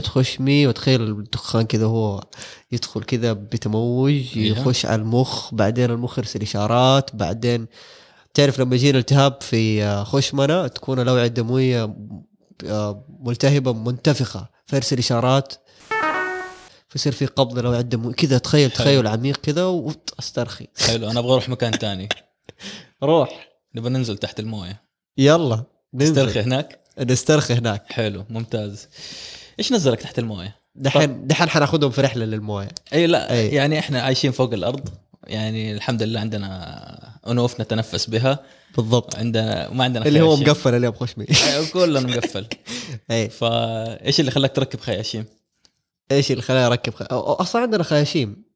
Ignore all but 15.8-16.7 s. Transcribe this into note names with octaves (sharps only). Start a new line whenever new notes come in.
A4
D#4
F#4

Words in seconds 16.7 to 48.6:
فيصير في قبض الاوعيه الدمويه كذا. تخيل. تخيل عميق كذا واسترخي حلو أنا أبغى أروح مكان تاني. روح. نبغى ننزل تحت الموية. يلا ننزل. نسترخي هناك؟ نسترخي هناك. حلو ممتاز. إيش نزلك تحت الموية؟ دحين دحين حناخذهم في رحلة للموية. إي لا أي. يعني إحنا عايشين فوق الأرض. يعني الحمد لله عندنا أنوف نتنفس بها. بالضبط. عندنا وما عندنا اللي هو. مقفل اليوم خشمي كلنا مقفل. إي. فايش اللي خلاك تركب خياشيم؟ إيش اللي خلاني أركب خ... أصلا عندنا خياشيم.